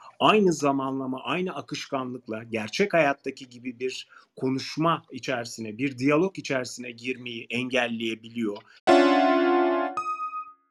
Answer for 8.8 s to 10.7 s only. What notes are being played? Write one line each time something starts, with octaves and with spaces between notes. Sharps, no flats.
C#4 D4 F4 C#5 E5 F#5
D#6